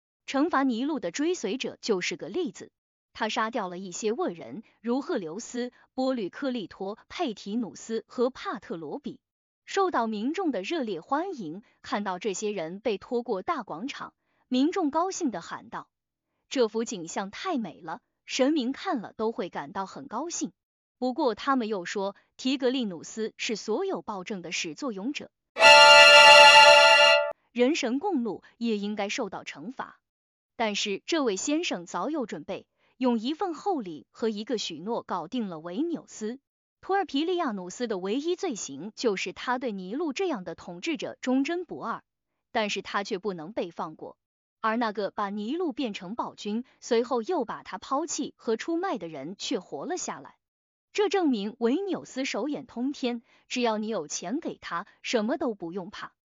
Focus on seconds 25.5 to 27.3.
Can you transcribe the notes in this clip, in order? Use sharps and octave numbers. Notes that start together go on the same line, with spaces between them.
D5 E5 A5 F6